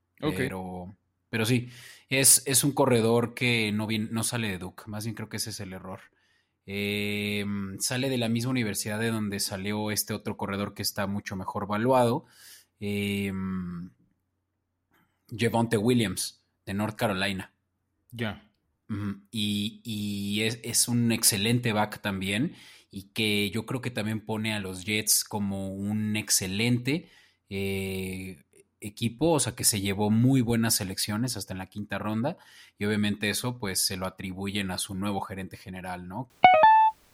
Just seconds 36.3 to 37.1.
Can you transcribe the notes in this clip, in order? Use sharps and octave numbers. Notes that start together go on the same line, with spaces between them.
F#5
D#5
A5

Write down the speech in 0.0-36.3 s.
Pero, pero sí, es, es un corredor que no, viene- no sale de Duke, más bien creo que ese es el error. Eh, sale de la misma universidad de donde salió este otro corredor que está mucho mejor valuado. Eh, Javonte Williams, de North Carolina. Ya. Y, y es, es un excelente back también. Y que yo creo que también pone a los Jets como un excelente eh, equipo. O sea que se llevó muy buenas selecciones hasta en la quinta ronda. Y obviamente eso, pues, se lo atribuyen a su nuevo gerente general, ¿no?